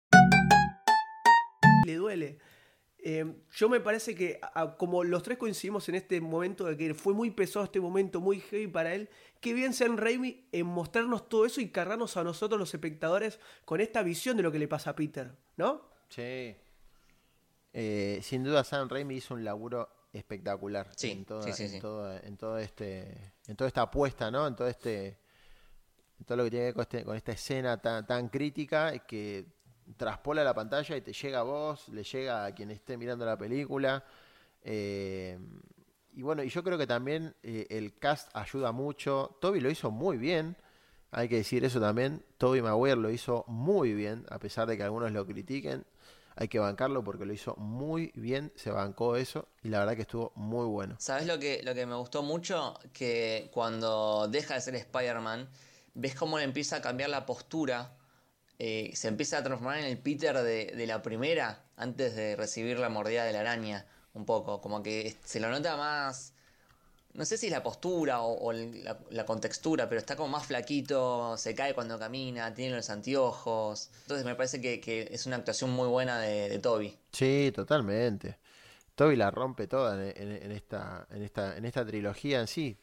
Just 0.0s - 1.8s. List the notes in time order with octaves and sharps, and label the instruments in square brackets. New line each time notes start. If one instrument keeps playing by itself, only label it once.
[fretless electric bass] D2 C#3 F#3 A#3 [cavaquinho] F#5
[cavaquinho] G5
G#5
A5
A#5
[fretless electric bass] D3 F#3 A3 [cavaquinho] A5